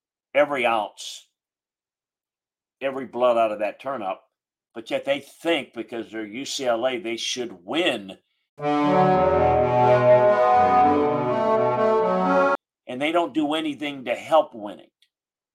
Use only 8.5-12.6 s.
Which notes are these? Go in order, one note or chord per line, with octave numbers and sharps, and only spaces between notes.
D3
F#3
E2
B2
B2
G#3
G#3
B3
F#2
D3
B2
A3
B2
A3
F#3
C#4